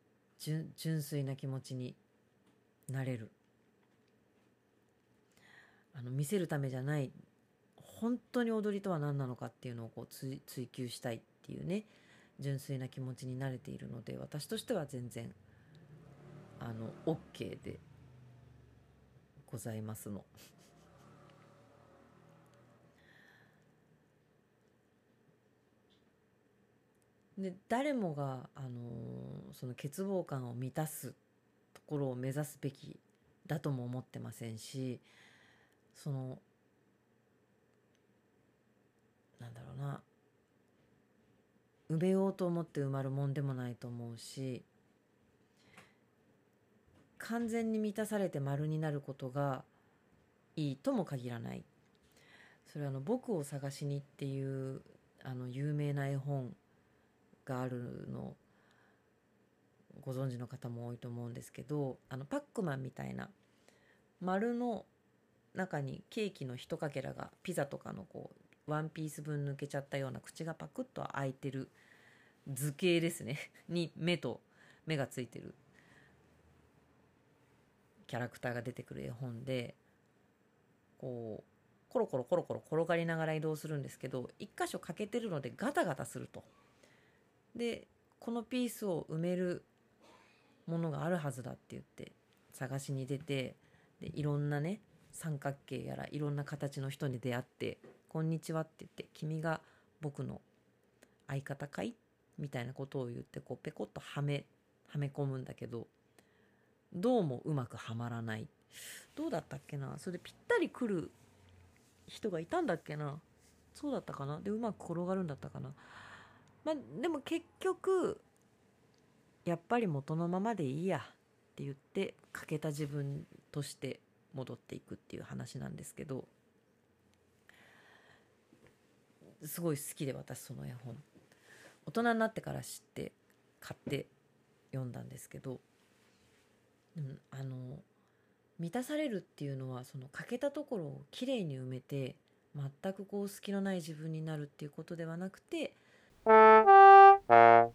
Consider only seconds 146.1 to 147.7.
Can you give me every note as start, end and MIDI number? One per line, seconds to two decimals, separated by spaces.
146.27 146.58 57
146.66 147.10 67
147.30 147.61 46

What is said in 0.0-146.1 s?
純粋な気持ちになれる。あの見せるためじゃない本当に踊りとは何なのかっていうのをこう追求したいっていうね純粋な気持ちになれているので私としては全然 あの OK で ございますの。で誰もが、あのその欠乏感を満たすところを目指すべきだとも思ってませんしそのなんだろうな埋めようと思って埋まるもんでもないと思うし完全に満たされて丸になることがいいとも限らない。それはあの「僕を探しに」っていうあの有名な絵本があるのご存知の方も多いと思うんですけどあのパックマンみたいな丸の中にケーキの一かけらがピザとかのこうワンピース分抜けちゃったような口がパクッと開いてる図形ですね。に目と目がついてる。キャラクターが出てくる絵本でこうコロコロコロコロ転がりながら移動するんですけど一箇所欠けてるのでガタガタすると。でこのピースを埋めるものがあるはずだって言って探しに出てでいろんなね三角形やらいろんな形の人に出会って「こんにちは」って言って「君が僕の相方かい?」みたいなことを言ってこうペコッとはめはめ込むんだけどどうもうまくはまらない。どうだったっけな？それでぴったり来る人がいたんだっけな？そうだったかな？でうまく転がるんだったかな？まあでも結局やっぱり元のままでいいや。って言って欠けた自分として戻っていくっていう話なんですけど。すごい好きで私その絵本。大人になってから知って買って読んだんですけど。でもあの満たされるっていうのはその欠けたところをきれいに埋めて全くこう隙のない自分になるっていうことではなくて